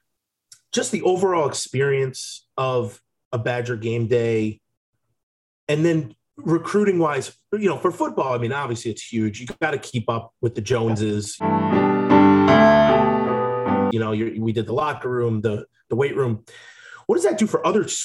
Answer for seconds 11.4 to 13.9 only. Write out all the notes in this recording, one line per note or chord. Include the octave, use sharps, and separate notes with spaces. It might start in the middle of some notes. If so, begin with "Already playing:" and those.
Already playing: G2 E3 A3 E4
B2 G3 D4 G4
G2 D3 G3 D4
D2 D3 A3
B2 A3 G4
B2 B3 G4
G2 G3 B3 G4